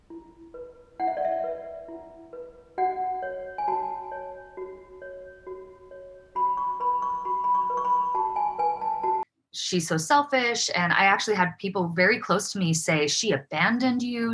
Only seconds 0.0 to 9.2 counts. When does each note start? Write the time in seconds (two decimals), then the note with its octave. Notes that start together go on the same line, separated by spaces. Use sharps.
0.10 E4
0.54 B4
1.00 E4 F#5
1.07 E5
1.17 D5
1.25 E5
1.44 B4
1.88 E4
2.33 B4
2.78 F#4 F#5
3.22 C#5
3.58 G#5
3.68 F#4 A5
4.12 C#5
4.57 F#4
5.02 C#5
5.47 F#4
5.91 C#5
6.35 F#4 B5
6.57 C#6
6.80 B4 B5
7.02 C#6
7.25 F#4 B5
7.44 B5
7.55 C#6
7.70 B4
7.77 C#6
7.85 B5
8.15 F#4 A5
8.36 G#5
8.58 B4 G#5
8.81 A5
9.03 F#4 A5